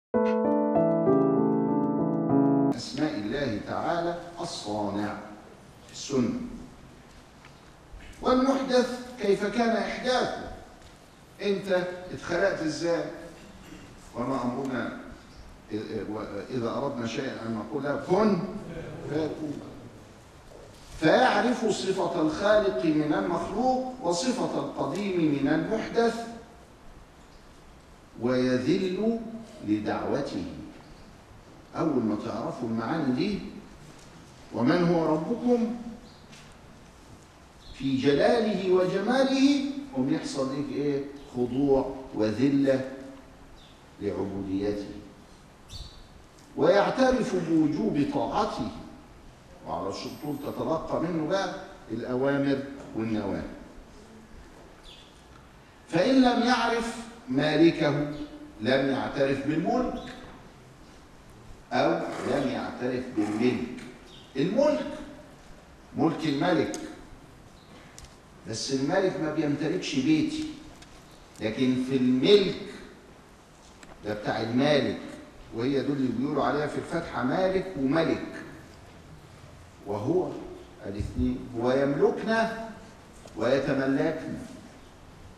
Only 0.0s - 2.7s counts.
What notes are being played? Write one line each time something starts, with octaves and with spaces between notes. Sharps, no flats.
A3 B4
D4 D5
E3 E5
C#3 G4
A3
D4
E3
C#3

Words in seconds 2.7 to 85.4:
أسماء الله تعالى الصانع في السنة. والمحدث كيف كان إحداثه؟ أنت اتخلقت إزاي؟ وما أمرنا إذا أردنا شيئا أن نقول كن. فيكون فيعرف صفة الخالق من المخلوق وصفة القديم من المحدث ويذل لدعوته. أول ما تعرفوا المعاني دي ومن هو ربكم؟ في جلاله وجماله هم يحصل لك إيه؟ خضوع وذلة لعبوديته. ويعترف بوجوب طاعته. وعلى الشطور تتلقى منه بقى الأوامر والنواهي. فإن لم يعرف مالكه لم يعترف بالملك أو لم يعترف بالملك. الملك ملك الملك. بس الملك ما بيمتلكش بيتي لكن في الملك ده بتاع المالك. وهي دول اللي بيقولوا عليها في الفتحة مالك وملك. وهو الاثنين هو يملكنا ويتملكنا.